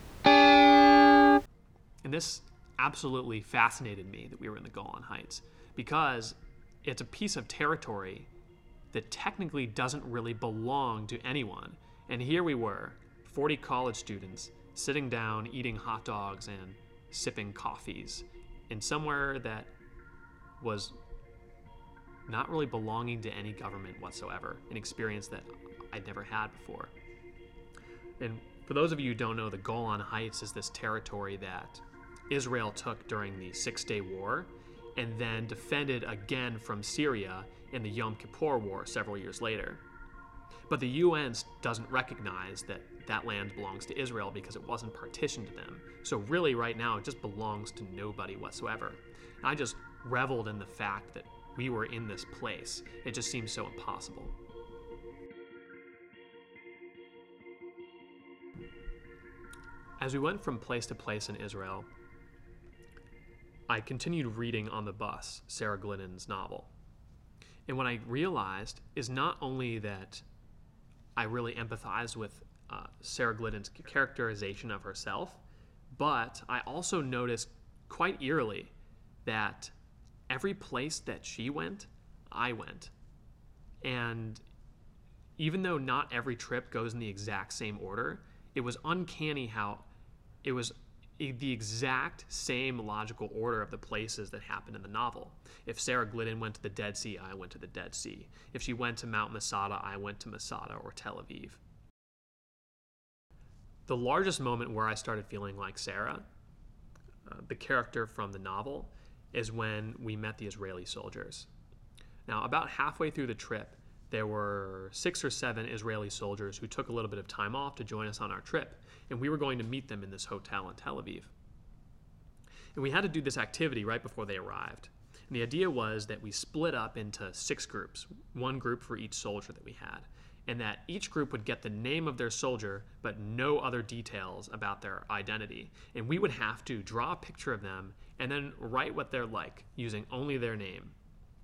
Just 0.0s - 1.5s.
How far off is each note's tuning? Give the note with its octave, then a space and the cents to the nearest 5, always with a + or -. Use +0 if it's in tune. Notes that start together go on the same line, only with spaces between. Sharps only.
D4 -40 G#4 -45